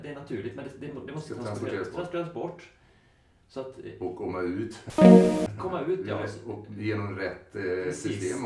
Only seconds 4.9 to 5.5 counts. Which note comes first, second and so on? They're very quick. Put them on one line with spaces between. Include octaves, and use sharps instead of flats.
D#4 F#3 A#3